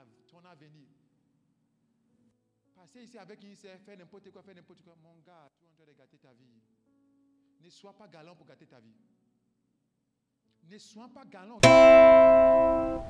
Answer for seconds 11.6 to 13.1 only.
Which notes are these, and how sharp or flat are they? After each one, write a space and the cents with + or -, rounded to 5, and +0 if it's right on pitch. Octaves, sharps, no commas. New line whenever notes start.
C4 +0 E4 +0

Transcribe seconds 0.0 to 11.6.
ton avenir. Passer ici avec une faire n'importe quoi, faire n'importe quoi. Mon gars, tu es en train de gâter ta vie. Ne sois pas galant pour gâter ta vie. Ne sois pas galant.